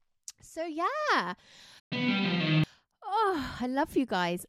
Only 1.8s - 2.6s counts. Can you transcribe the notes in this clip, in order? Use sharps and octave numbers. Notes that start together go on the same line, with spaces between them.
B3
G3
F3
D#3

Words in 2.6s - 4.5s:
Oh, I love you guys.